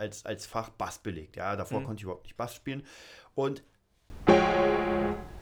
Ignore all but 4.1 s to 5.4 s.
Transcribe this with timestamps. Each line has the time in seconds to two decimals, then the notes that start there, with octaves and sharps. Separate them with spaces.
4.27 D2 F3 G#3 C#5 G5